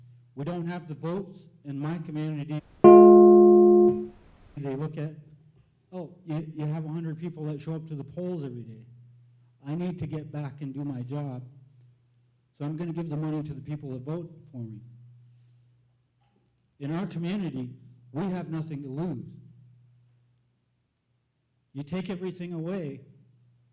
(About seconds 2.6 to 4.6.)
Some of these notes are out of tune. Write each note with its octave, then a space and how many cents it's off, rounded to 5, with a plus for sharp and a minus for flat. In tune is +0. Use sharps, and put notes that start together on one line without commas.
G#3 +25 F4 +25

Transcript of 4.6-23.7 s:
They look at, oh, you, you have 100 people that show up to the polls every day. I need to get back and do my job. So I'm going to give the money to the people that vote for me. In our community, we have nothing to lose. You take everything away,